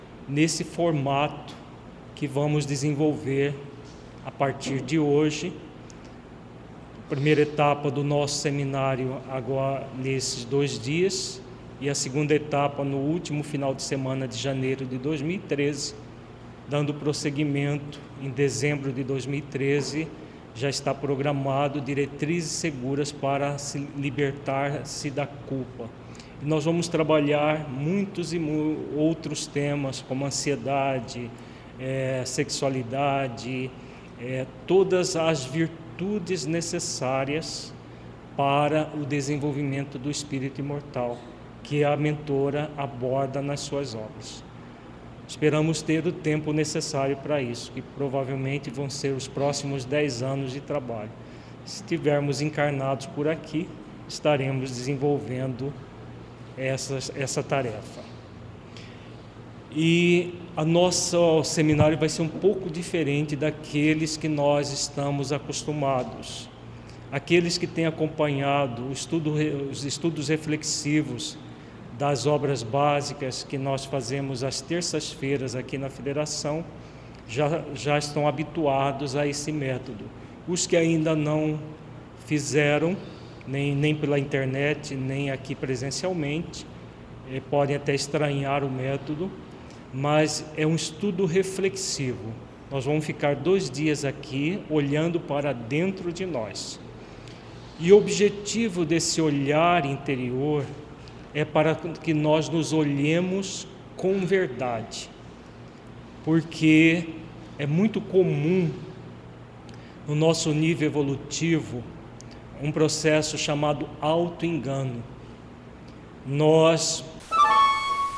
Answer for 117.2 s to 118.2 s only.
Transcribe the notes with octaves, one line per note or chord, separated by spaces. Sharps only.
E6
D6
A5
C#6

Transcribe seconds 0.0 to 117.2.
nesse formato que vamos desenvolver a partir de hoje. Primeira etapa do nosso seminário agora nesses dois dias e a segunda etapa no último final de semana de janeiro de 2013, dando prosseguimento em dezembro de 2013 já está programado diretrizes seguras para se libertar-se da culpa. E nós vamos trabalhar muitos e outros temas, como ansiedade, é, sexualidade, é, todas as virtudes necessárias para o desenvolvimento do espírito imortal, que a mentora aborda nas suas obras. Esperamos ter o tempo necessário para isso, que provavelmente vão ser os próximos 10 anos de trabalho. Se estivermos encarnados por aqui, estaremos desenvolvendo essa, essa tarefa. E a nosso seminário vai ser um pouco diferente daqueles que nós estamos acostumados. Aqueles que têm acompanhado estudo, os estudos reflexivos das obras básicas que nós fazemos às terças-feiras aqui na federação já, já estão habituados a esse método. Os que ainda não fizeram, nem, nem pela internet, nem aqui presencialmente, eh, podem até estranhar o método, mas é um estudo reflexivo. Nós vamos ficar dois dias aqui olhando para dentro de nós. E o objetivo desse olhar interior é para que nós nos olhemos com verdade, porque é muito comum no nosso nível evolutivo um processo chamado auto-engano. Nós